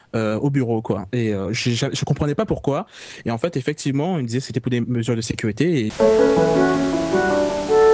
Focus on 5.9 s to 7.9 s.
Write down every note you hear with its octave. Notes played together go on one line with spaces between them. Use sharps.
A3 C#5
C#4 B4
E3 B4
C#4 F#4
C#4
E4
G3 F#4
D4
D4
F#4 A4